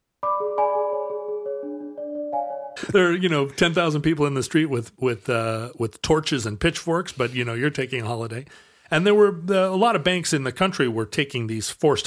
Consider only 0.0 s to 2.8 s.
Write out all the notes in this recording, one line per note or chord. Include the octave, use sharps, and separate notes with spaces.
D5 B5 D6
G#4
D5 G#5 B5
G#4
C#5
G#4
G#4
C#5
D4
D4
D5
D5
C#5 F5 G#5
C#5